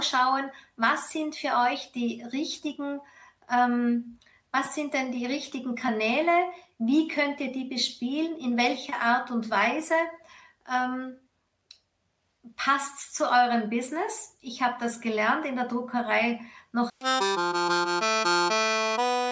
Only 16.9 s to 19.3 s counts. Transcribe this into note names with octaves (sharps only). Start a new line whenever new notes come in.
C4
G3
F3
F3
F3
F3
A3
F3
A3
B3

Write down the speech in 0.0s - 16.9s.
schauen, was sind für euch die richtigen, ähm, was sind denn die richtigen Kanäle, wie könnt ihr die bespielen, in welcher Art und Weise. Ähm, passt zu eurem Business. Ich habe das gelernt in der Druckerei noch